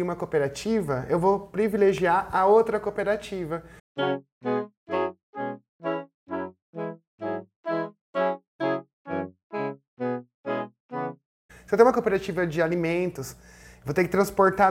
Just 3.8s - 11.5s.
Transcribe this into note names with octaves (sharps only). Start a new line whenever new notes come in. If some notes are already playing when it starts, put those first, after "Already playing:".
C#3 F#3 C#4 F#4
B2 G#3 B3 G#4
F#2 F#3 E4 G#4
B2 G#3 C#4 G#4
E3 C#4 E4 G#4
F#2 F#3 C#4 E4 G#4
E3 G#3 E4
G#2 F#3 E4 G#4
E3 G#3 E4
F#3 C#4 E4 G#4
C#3 F#3 E4 G#4
F#2 E3 C#4
C#3 G#3 E4
B2 B3 G#4
B2 G#3 C#4 E4 G#4
C#3 E3 B3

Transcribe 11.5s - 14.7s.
Se eu tenho uma cooperativa de alimentos, vou ter que transportar